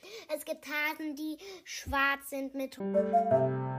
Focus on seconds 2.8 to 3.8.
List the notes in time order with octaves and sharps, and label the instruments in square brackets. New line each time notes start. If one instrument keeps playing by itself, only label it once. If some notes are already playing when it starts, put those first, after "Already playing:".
Already playing: [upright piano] G3
[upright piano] A3 [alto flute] D5
[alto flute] F5
[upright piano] C3 [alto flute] E5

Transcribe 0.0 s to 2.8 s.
Es gibt Hasen, die schwarz sind mit